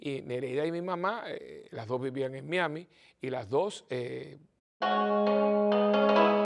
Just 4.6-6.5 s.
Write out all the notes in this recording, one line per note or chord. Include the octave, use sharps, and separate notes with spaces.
G#3 C#4 F#4
C#4
B3
C#4
C#4
B3 E4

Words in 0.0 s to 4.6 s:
Nereida y mi mamá, eh, las dos vivían en Miami, y las dos, eh,